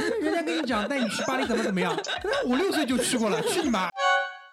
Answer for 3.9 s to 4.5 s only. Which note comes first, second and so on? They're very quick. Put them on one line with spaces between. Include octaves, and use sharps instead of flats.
G5 C#5 F#5